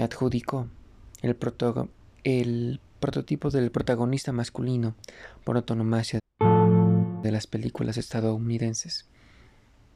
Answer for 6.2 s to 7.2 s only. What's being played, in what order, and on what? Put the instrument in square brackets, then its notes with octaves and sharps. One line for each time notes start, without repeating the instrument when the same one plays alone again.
[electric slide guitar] A2 F3 A4